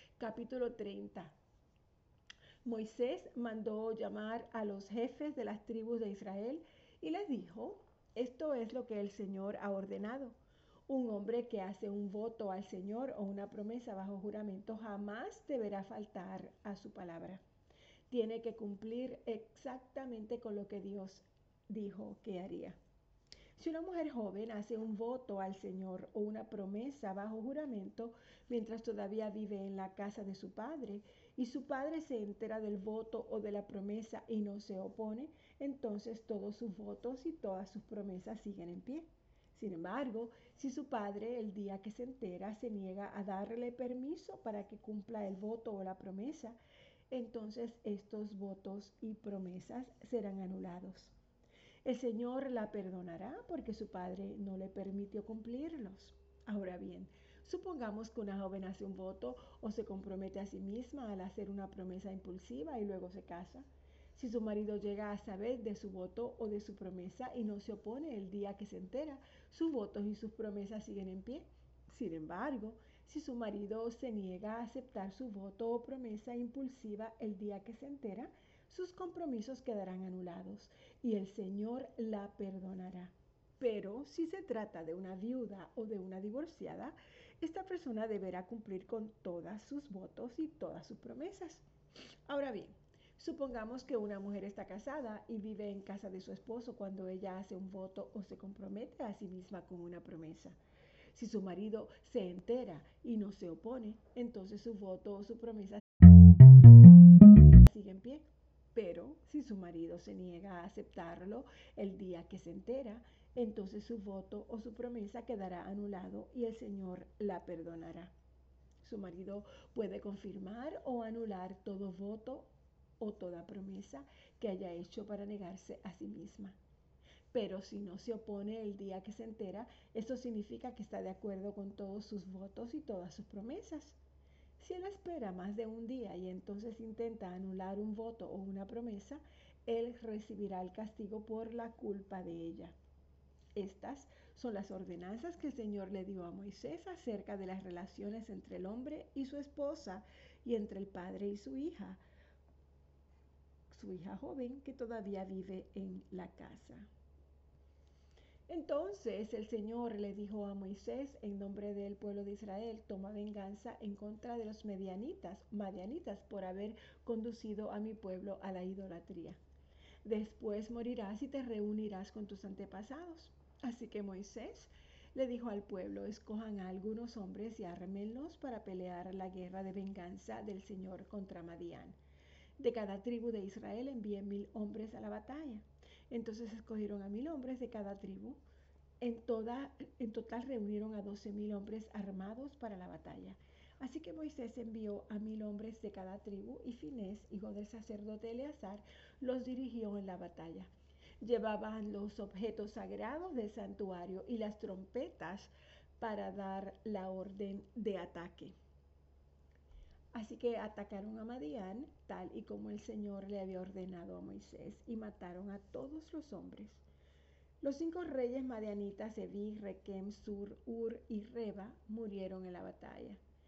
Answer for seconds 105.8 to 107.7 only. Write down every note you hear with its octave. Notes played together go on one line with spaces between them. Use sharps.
F2
C3
A#2
F3
G#3
D2
A#1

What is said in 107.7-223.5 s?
sigue en pie. Pero si su marido se niega a aceptarlo el día que se entera, entonces su voto o su promesa quedará anulado y el Señor la perdonará. Su marido puede confirmar o anular todo voto o toda promesa que haya hecho para negarse a sí misma. Pero si no se opone el día que se entera, eso significa que está de acuerdo con todos sus votos y todas sus promesas. Si él espera más de un día y entonces intenta anular un voto o una promesa, él recibirá el castigo por la culpa de ella. Estas son las ordenanzas que el Señor le dio a Moisés acerca de las relaciones entre el hombre y su esposa y entre el padre y su hija, su hija joven que todavía vive en la casa. Entonces el Señor le dijo a Moisés en nombre del pueblo de Israel, toma venganza en contra de los medianitas, madianitas, por haber conducido a mi pueblo a la idolatría. Después morirás y te reunirás con tus antepasados. Así que Moisés le dijo al pueblo, escojan a algunos hombres y ármenlos para pelear la guerra de venganza del Señor contra Madián. De cada tribu de Israel envíen mil hombres a la batalla. Entonces escogieron a mil hombres de cada tribu. En, toda, en total reunieron a doce mil hombres armados para la batalla. Así que Moisés envió a mil hombres de cada tribu y Finés, hijo del sacerdote Eleazar, los dirigió en la batalla llevaban los objetos sagrados del santuario y las trompetas para dar la orden de ataque. Así que atacaron a Madián, tal y como el Señor le había ordenado a Moisés, y mataron a todos los hombres. Los cinco reyes madianitas, Evi, Requem, Sur, Ur y Reba, murieron en la batalla.